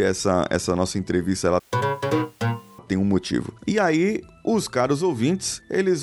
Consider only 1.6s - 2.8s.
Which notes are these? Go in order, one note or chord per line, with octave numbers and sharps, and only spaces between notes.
B2
C#3
C#3
B2 D#3
A#2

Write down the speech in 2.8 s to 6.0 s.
tem um motivo. E aí, os caros ouvintes, eles